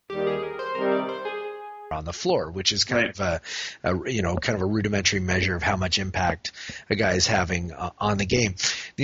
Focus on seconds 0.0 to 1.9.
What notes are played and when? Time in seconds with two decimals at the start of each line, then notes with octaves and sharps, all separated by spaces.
0.10 D#2 D#3 G3 G4
0.27 G#4
0.43 A#4
0.59 C5
0.75 C3 D#3 G3 A#4
0.92 D5
1.09 C5
1.25 G#4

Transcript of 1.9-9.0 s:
on the floor which is kind right. of a, a, you know kind of a rudimentary measure of how much impact a guy is having uh, on the game. The